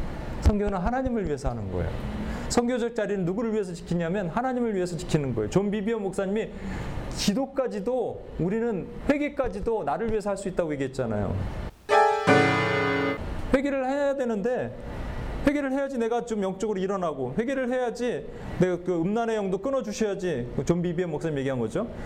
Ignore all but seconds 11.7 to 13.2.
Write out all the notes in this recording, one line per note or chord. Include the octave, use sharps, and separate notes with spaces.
G#4 A4 D5 E5 G5 G#5
F1 A2 C#3 D5 F#5 D7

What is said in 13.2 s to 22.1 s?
회개를 해야 되는데 회개를 해야지 내가 좀 영적으로 일어나고 회개를 해야지 내가 그 음란의 영도 끊어 주셔야지 존 비비어 목사님 얘기한 거죠.